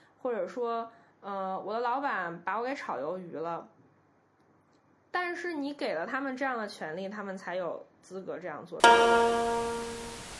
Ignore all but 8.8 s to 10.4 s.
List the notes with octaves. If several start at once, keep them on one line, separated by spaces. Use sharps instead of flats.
A#3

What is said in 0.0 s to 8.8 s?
或者说，呃，我的老板把我给炒鱿鱼了。但是你给了他们这样的权利，他们才有资格这样做。